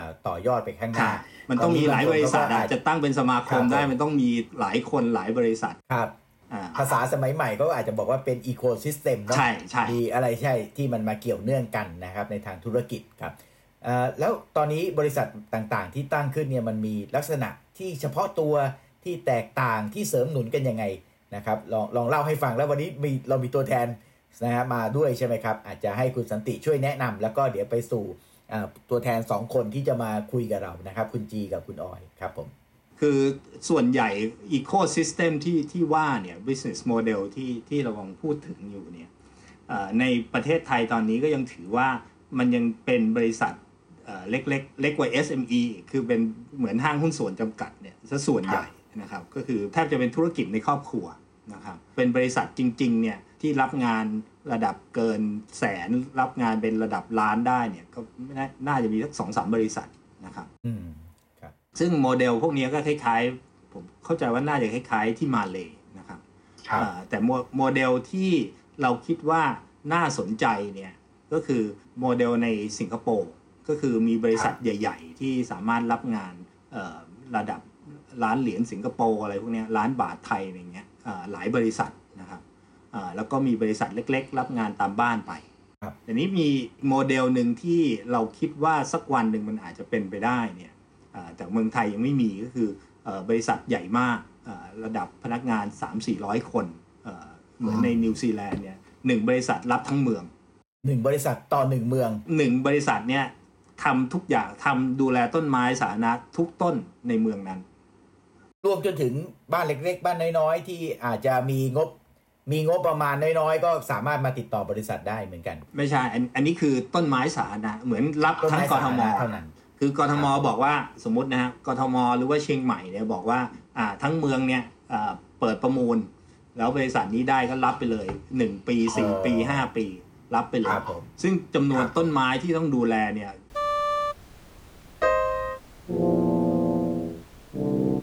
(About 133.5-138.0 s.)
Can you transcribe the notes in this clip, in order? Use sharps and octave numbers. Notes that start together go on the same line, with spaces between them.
D5
A1 C5 D#5
E2 A#2 F3
C2 D3